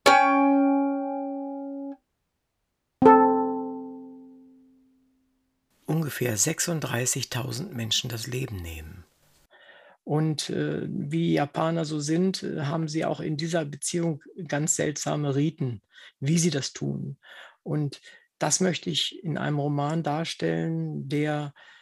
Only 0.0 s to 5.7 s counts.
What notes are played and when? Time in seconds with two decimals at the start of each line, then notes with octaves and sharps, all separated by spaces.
0.06 C#4 G5
3.02 C4 A4